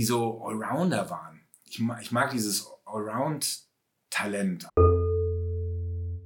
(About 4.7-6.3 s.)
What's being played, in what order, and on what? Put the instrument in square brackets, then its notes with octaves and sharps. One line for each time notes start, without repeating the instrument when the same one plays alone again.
[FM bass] F2 [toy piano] A4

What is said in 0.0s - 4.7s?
so Allrounder waren. Ich, ma- ich mag dieses Allround Talent,